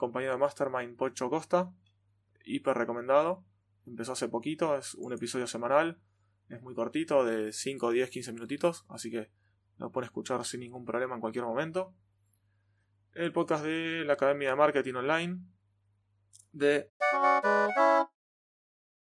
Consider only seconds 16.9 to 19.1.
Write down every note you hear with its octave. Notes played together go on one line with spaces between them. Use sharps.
D5 F#5
C#4 F#4
D5 F#5
G#3 B4 D5
F#5
C#4 E4 C#5 E5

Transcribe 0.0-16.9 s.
compañero de Mastermind, Pocho Costa. Hiper recomendado. Empezó hace poquito, es un episodio semanal. Es muy cortito, de 5, 10, 15 minutitos, así que lo pueden escuchar sin ningún problema en cualquier momento. El podcast de la Academia de Marketing Online de